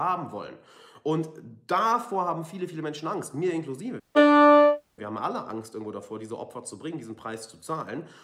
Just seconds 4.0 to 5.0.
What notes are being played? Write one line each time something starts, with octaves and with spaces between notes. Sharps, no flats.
D4 D5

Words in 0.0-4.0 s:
haben wollen. Und davor haben viele, viele Menschen Angst, mir inklusive.